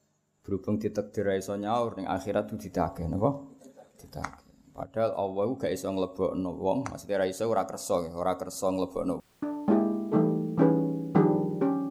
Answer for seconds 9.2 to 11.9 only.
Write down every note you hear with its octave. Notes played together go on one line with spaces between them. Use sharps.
D4
G#3 A#3 E4 G4 G#4
E3 G3 A3 D#4 G4 A4
E3 G3 C#4 D#4 G#4 B4
D#3 F3 G3 D4 G#4
C#4 G4